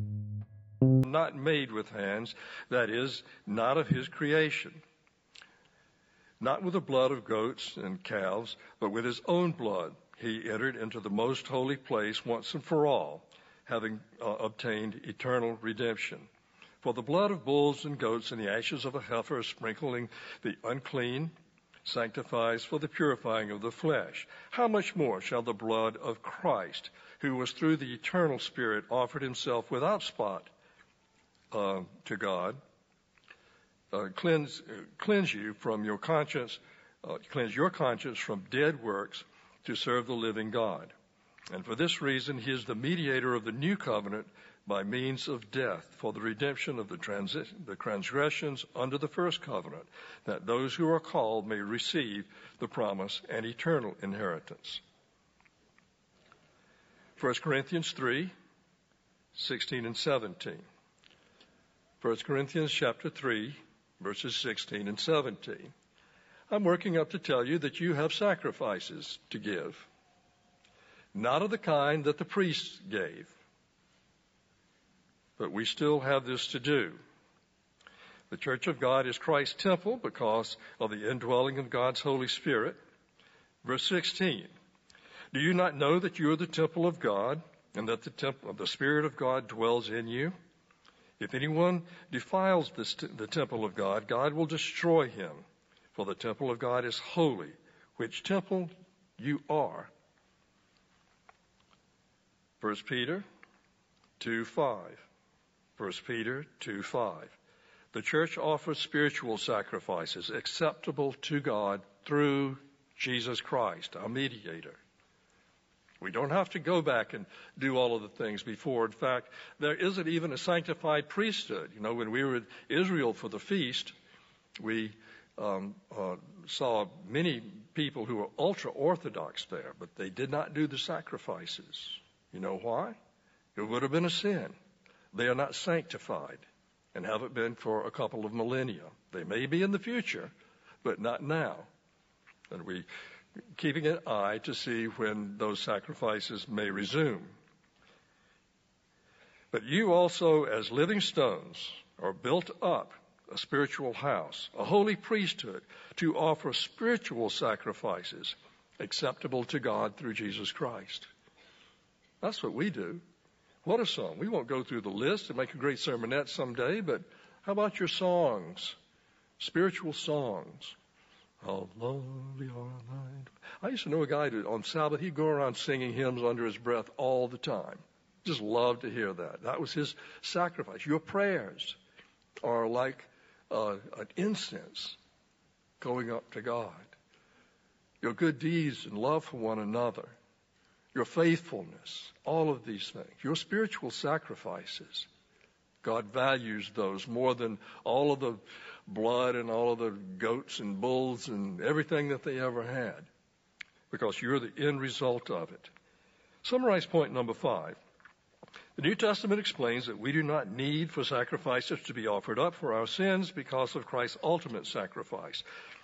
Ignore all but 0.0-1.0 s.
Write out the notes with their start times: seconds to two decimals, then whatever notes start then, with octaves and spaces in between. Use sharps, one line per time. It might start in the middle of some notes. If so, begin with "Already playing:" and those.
Already playing: G#2
0.82 C3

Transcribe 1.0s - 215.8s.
not made with hands, that is, not of his creation. Not with the blood of goats and calves, but with his own blood he entered into the most holy place once and for all, having uh, obtained eternal redemption. For the blood of bulls and goats and the ashes of a heifer sprinkling the unclean sanctifies for the purifying of the flesh. How much more shall the blood of Christ, who was through the eternal Spirit offered himself without spot uh, to God, uh, cleanse, uh, cleanse you from your conscience, uh, cleanse your conscience from dead works to serve the living God. And for this reason, he is the mediator of the new covenant by means of death for the redemption of the, transi- the transgressions under the first covenant, that those who are called may receive the promise and eternal inheritance. 1 Corinthians 3, 16 and 17. 1 Corinthians chapter 3, verses 16 and 17. I'm working up to tell you that you have sacrifices to give, not of the kind that the priests gave but we still have this to do. The church of God is Christ's temple because of the indwelling of God's Holy Spirit. Verse 16. Do you not know that you are the temple of God and that the temple, of the Spirit of God dwells in you? If anyone defiles this, the temple of God, God will destroy him. For the temple of God is holy, which temple you are. 1 Peter 2 5. 1 Peter 2 5. The church offers spiritual sacrifices acceptable to God through Jesus Christ, our mediator. We don't have to go back and do all of the things before. In fact, there isn't even a sanctified priesthood. You know, when we were in Israel for the feast, we um, uh, saw many people who were ultra orthodox there, but they did not do the sacrifices. You know why? It would have been a sin. They are not sanctified and haven't been for a couple of millennia. They may be in the future, but not now. And we keeping an eye to see when those sacrifices may resume. But you also, as living stones, are built up a spiritual house, a holy priesthood, to offer spiritual sacrifices acceptable to God through Jesus Christ. That's what we do. What a song. We won't go through the list and make a great sermonette someday, but how about your songs? Spiritual songs. How lovely are thine. I used to know a guy who on Sabbath, he'd go around singing hymns under his breath all the time. Just loved to hear that. That was his sacrifice. Your prayers are like uh, an incense going up to God. Your good deeds and love for one another your faithfulness, all of these things, your spiritual sacrifices. God values those more than all of the blood and all of the goats and bulls and everything that they ever had. Because you're the end result of it. Summarize point number five. The New Testament explains that we do not need for sacrifices to be offered up for our sins because of Christ's ultimate sacrifice.